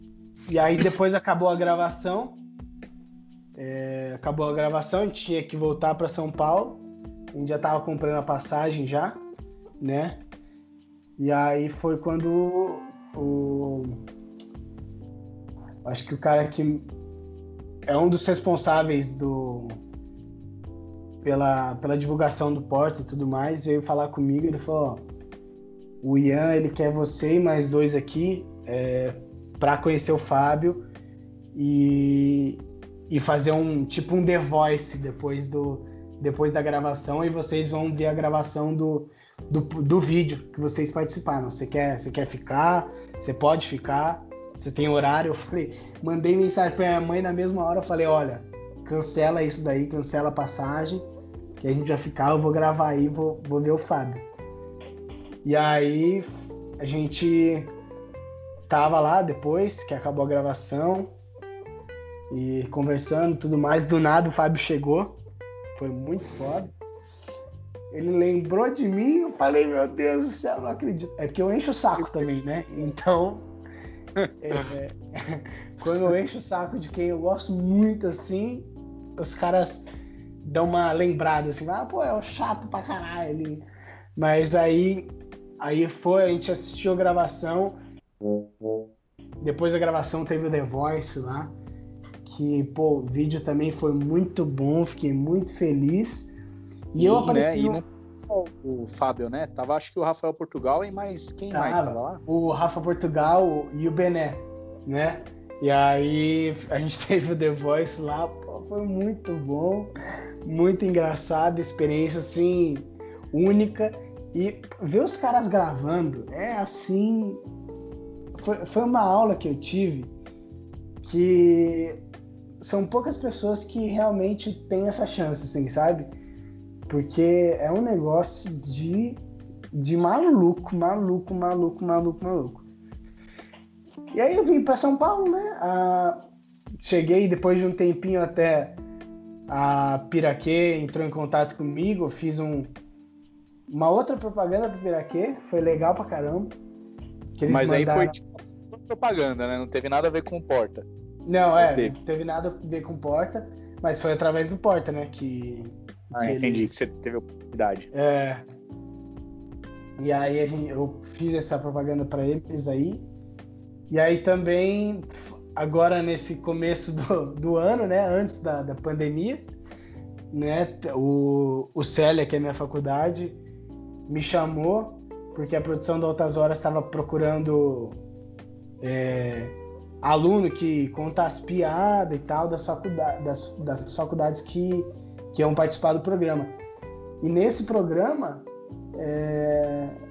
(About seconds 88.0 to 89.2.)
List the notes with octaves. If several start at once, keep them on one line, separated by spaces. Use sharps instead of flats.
G#2
A2